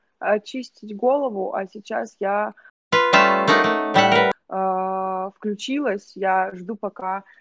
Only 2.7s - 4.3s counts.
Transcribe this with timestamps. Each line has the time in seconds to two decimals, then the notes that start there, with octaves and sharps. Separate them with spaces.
2.92 F4 B4
3.13 G3 A3 C#4 F4 E5 A5
3.48 A3 A#3 D#4 F#5
3.64 A3
3.94 A2 G3 E5 F#5
4.12 A#4 B4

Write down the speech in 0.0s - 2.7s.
очистить голову, а сейчас я